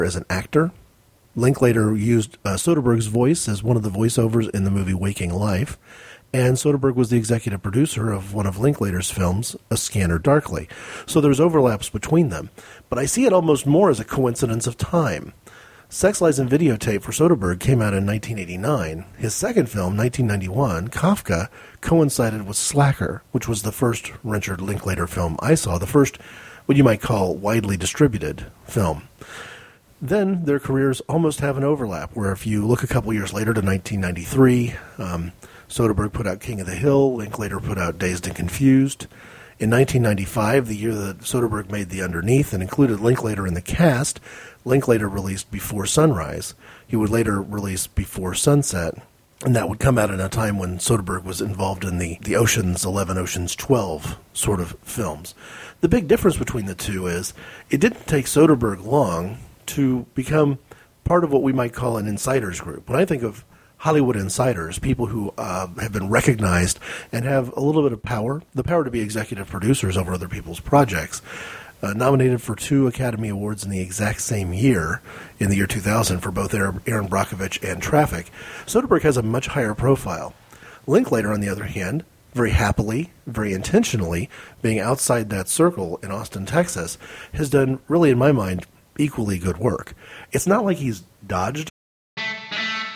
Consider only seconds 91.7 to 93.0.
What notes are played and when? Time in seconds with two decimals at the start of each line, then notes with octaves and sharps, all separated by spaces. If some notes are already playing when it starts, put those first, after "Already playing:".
92.18 A3
92.52 G#3
92.57 A3